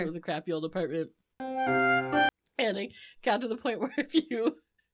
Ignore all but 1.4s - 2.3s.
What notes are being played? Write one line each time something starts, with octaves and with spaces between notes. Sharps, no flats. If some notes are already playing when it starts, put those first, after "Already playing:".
Already playing: C4
G5
C3 F5
D4 G5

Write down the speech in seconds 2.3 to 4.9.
And it got to the point where if you